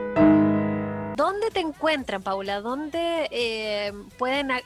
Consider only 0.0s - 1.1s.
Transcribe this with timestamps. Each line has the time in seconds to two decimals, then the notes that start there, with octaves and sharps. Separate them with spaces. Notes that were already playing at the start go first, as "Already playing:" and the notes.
Already playing: G#3 B4
0.16 G#2 D#3 G#3 E5